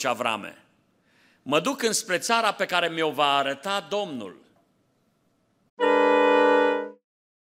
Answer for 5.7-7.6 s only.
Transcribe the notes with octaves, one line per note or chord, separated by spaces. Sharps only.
G#3 D4 A#4 B4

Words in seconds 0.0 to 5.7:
Avrame? Mă duc înspre țara pe care mi-o va arăta Domnul.